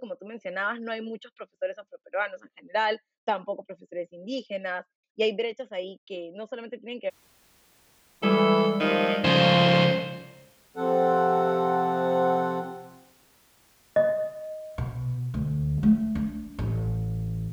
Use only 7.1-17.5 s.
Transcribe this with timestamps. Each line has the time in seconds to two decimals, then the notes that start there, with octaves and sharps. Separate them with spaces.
8.23 E3 G3 G#3 E4 A4
8.80 D#3 F3
9.24 C#3 F3 C#4 F4 C5
10.76 C3 F3 C4 A4 F#5
13.96 D#5
14.78 B2
15.34 D2
15.83 A3
16.15 D4
16.59 A1